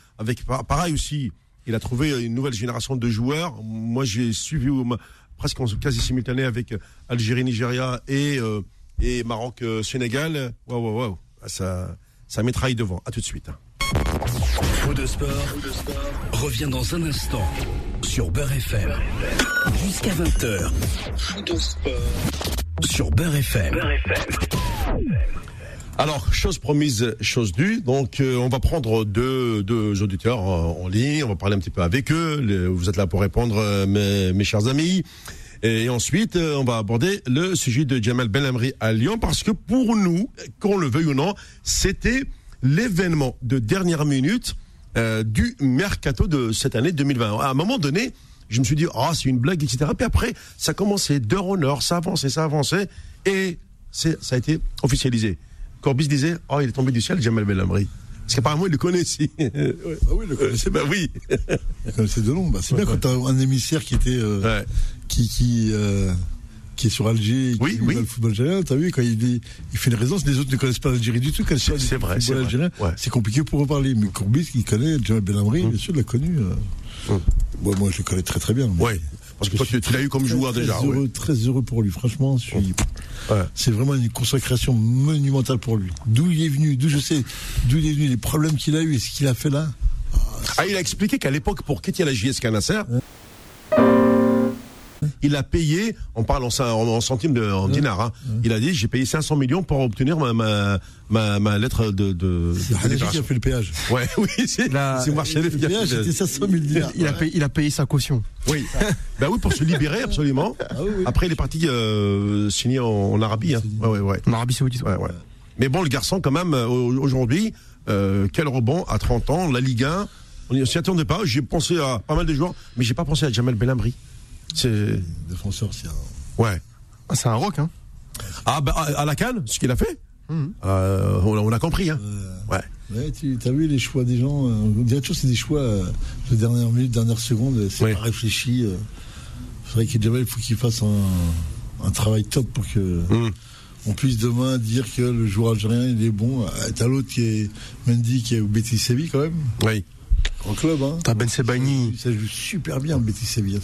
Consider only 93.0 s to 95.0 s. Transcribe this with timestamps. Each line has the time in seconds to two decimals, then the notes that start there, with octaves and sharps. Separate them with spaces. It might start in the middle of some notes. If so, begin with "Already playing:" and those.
93.72 D#5
93.76 A#2 G3 C4 D5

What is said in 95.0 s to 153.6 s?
il a payé, on parle en, cin- en, en centimes de, en dinars, hein. il a dit, j'ai payé 500 millions pour obtenir ma, ma, ma, ma lettre de, de, C'est qui a fait le péage. Ouais, oui, c'est, Le qui a péage, fait c'était 500 000 dinars. Il a payé, il a payé sa caution. Oui. ben oui, pour se libérer, absolument. Ah oui, oui. Après, il est parti euh, signer en, en Arabie. Hein. Ouais, ouais, ouais. En Arabie Saoudite. Ouais, ouais. Mais bon, le garçon, quand même, euh, au- aujourd'hui, euh, quel rebond à 30 ans, la Ligue 1. On ne s'y attendait pas. J'ai pensé à pas mal de joueurs, mais j'ai pas pensé à Jamal Belhamri. C'est. Défenseur, c'est un. Ouais. Ah, c'est un rock, hein. Ah, bah, à à la canne, ce qu'il a fait, euh, on, a- on a compris. Hein. Ouais. Ouais, tu as vu les choix des gens. euh, on dirait toujours que c'est des choix euh, de dernière minute, dernière seconde. C'est pas réfléchi. C'est vrai qu'il il faut qu'il fasse un, un travail top pour que Mm. on puisse demain dire que le joueur algérien il est bon. T'as l'autre qui est Mendy qui est au Betis Séville quand même, Oui. Grand club. Hein. T'as Ben Sebaini. Ça joue super bien Betis Séville.